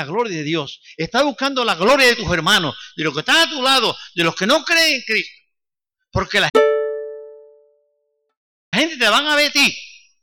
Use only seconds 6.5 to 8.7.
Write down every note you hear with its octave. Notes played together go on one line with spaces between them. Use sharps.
A4 D5